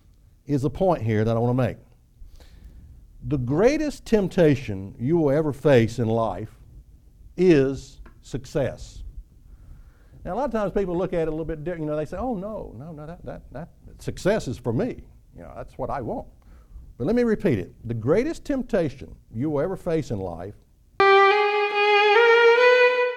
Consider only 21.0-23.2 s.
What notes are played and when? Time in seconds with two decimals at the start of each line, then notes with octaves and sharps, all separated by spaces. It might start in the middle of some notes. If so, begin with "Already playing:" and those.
Already playing: G4
21.31 G#4
21.73 G#4
22.15 A#4
22.58 B4